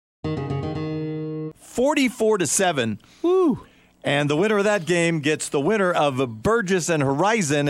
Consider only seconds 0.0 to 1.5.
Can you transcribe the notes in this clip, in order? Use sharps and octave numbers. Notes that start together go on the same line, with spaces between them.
D#3
C#3
C#3
D#3
D#3